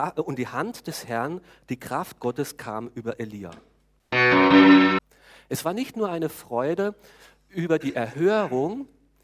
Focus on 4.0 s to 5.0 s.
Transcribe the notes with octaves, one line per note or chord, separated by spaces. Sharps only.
B2
F#2
F#2